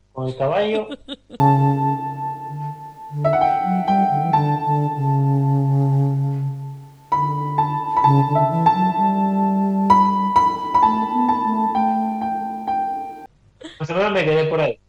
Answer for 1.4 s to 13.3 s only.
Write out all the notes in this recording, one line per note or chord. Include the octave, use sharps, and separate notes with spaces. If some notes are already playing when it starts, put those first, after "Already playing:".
Already playing: C#3 A5
D3
D3
E5
F#5
G5
F#3
G3 G5
D3
E3
D3 A5
D3
C#3
D3 B5
A5
B5
C#3 A5
D3
E5
E3
A5
F#3
G3
B5
B5
B5
A3 A5
B3
A5
A3
A3 G5
G5
G5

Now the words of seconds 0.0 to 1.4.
Con el caballo,